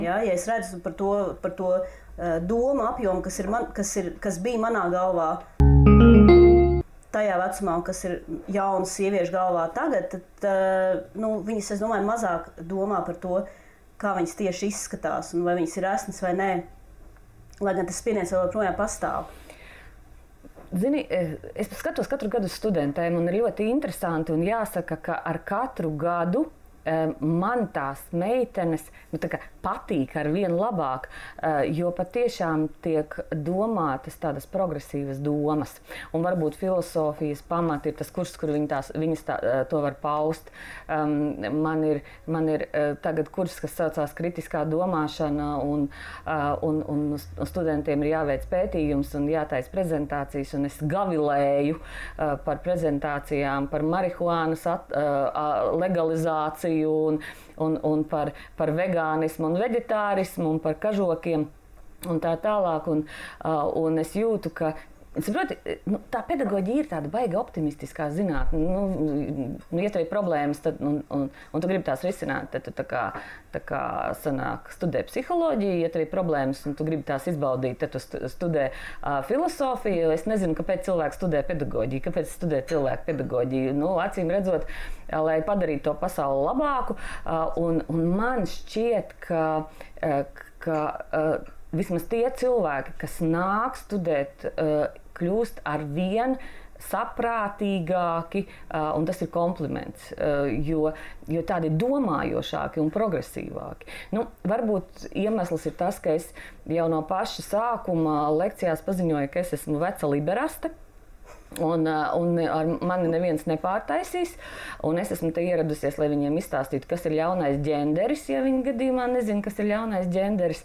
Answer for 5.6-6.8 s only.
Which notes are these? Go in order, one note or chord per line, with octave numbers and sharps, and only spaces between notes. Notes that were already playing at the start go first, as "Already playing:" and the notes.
Already playing: C#2 C#3
G#3
A#3
G#3
F4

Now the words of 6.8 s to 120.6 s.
tajā vecumā, un kas ir jaunas sieviešu galvā tagad, tad uh, nu, viņas, es domāju, mazāk domā par to, kā viņas tieši izskatās un vai viņas ir esmas vai nē. Lai gan tas spiediens vēl joprojām pastāv. Zini, eh, es skatos katru gadu studentiem, un ir ļoti interesanti. Jāsaka, ka ar katru gadu eh, man tās meitenes nu, tā kā patīk ar vien labāk, eh, jo patiešām tiek domātas tādas progresīvas domas. Un varbūt filozofijas pamati ir tas kurs, kur viņi tās, viņas tā, eh, to var paust. Um, man ir, man ir uh, tagad kurs, kas saucās kritiskā domāšana, un, uh, un, un studentiem ir jāveic pētījums un jātais prezentācijas, un es gavilēju par prezentācijām, par marihuānas at, legalizāciju un, un, un par, par vegānismu un veģetārismu un par kažokiem un tā tālāk. Un, uh, un es jūtu, ka Saproti, nu, tā pedagoģija ir tāda baiga optimistiskā zinātnē. Nu, nu, ja tev ir problēmas, tad, un, un, un tu gribi tās risināt, tad tu tā kā, tā kā sanāk, studē psiholoģiju. Ja tev ir problēmas un tu gribi tās izbaudīt, tad tu studē uh, filozofiju. Es nezinu, kāpēc cilvēks studē pedagoģiju, kāpēc studē cilvēku pedagoģiju. Nu, acīm redzot, uh, lai padarītu to pasauli labāku. Uh, un, un man šķiet, ka. Uh, ka uh, vismaz tie cilvēki, kas nāk studēt, uh, kļūst ar vien saprātīgāki, uh, un tas ir kompliments, uh, jo, jo tādi domājošāki un progresīvāki. Nu, varbūt iemesls ir tas, ka es jau no paša sākuma lekcijās paziņoju, ka es esmu veca liberaste. Un, un ar mani neviens nepārtaisīs. Es esmu te ieradusies, lai viņiem izstāstītu, kas ir ļaunais ģenderis. Ja viņi gadījumā nezina, kas ir ļaunais ģenderis,